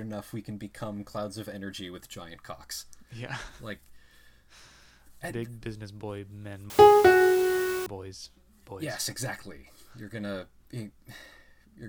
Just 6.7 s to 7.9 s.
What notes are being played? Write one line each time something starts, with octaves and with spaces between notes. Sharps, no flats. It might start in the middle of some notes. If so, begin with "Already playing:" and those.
G#4
F#4